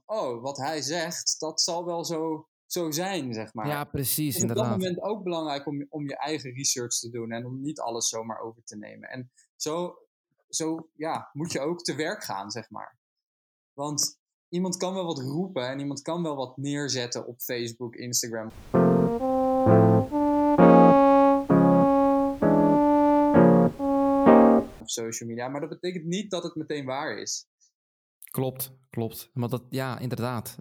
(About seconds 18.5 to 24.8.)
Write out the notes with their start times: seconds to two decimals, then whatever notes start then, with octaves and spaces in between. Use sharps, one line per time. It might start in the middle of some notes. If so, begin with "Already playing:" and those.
18.74 C3 F3 A3 A#3
19.20 C4
19.66 A2 F3 A3
20.12 D4
20.58 F3 A#3 C#4 D#4 G#4
21.50 C#3 F3 G#3 C#4
22.42 E3 G#3 C#4 D4
23.34 C#3 F3 A#3 C#4
23.80 C#4
24.26 A#3 D#4 G4 C5 D#5